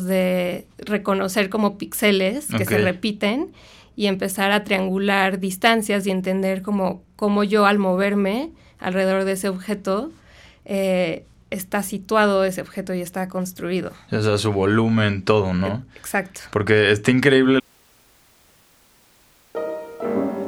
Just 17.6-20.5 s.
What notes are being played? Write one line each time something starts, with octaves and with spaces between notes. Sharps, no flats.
A#4 D#5
G#1 A#3 E5
G3 C#4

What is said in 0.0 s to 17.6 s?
de reconocer como píxeles que se repiten y empezar a triangular distancias y entender cómo, cómo yo al moverme alrededor de ese objeto eh, está situado ese objeto y está construido. O sea, su volumen, todo, ¿no? Exacto. Porque está increíble